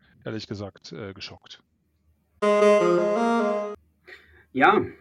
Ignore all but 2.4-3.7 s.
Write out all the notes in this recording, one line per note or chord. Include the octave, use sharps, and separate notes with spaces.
G#3
G#3
F3
G#3
A#3
G#3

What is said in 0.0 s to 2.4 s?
ehrlich gesagt äh, geschockt.